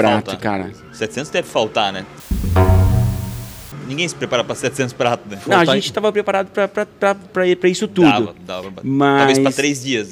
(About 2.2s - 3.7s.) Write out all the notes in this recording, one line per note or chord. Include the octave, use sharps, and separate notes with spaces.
F2
F2
F#2
F#2
A#2